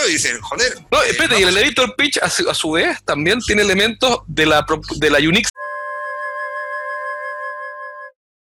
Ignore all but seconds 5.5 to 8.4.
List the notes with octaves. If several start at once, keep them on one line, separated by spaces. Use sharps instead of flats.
C5 D5 C6 G#6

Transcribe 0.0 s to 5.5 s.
y dicen, joder. No, espérate, eh, y el elevator pitch a su, a su, vez también tiene elementos de la, de la Unique